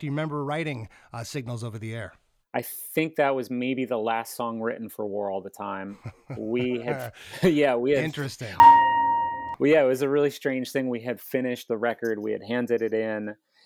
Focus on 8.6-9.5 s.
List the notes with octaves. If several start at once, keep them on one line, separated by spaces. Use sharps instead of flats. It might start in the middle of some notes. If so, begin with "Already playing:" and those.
Already playing: A#5